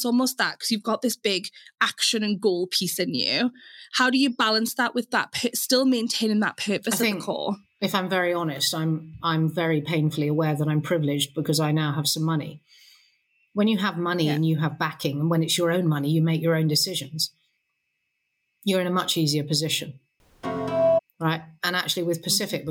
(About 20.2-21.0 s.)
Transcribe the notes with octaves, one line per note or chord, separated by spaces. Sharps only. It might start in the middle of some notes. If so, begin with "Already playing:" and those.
F2 C3 F3 F#4
E4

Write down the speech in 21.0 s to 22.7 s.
right? And actually, with Pacific, mm-hmm.